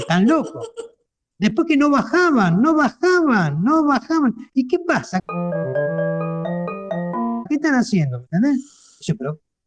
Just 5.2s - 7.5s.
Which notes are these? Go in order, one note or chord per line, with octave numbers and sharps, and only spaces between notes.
F3 A4
E3 D5
C3
D3 D5
E3
D5
A4
F3 E5
G3 A4
F3 E5
A#3 F4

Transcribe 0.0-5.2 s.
Están locos. Después que no bajaban, no bajaban, no bajaban. ¿Y qué pasa?